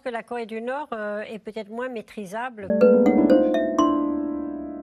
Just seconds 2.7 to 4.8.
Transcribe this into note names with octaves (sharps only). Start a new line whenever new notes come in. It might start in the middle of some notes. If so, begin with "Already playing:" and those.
Already playing: G3 A3 D5
G#3 A#3 B4
A3 B3
C#4 D#4 F#5
D4 E4
D#4 F4 C5
E5
D4 E4 C6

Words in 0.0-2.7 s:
que la Corée du Nord est peut-être moins maîtrisable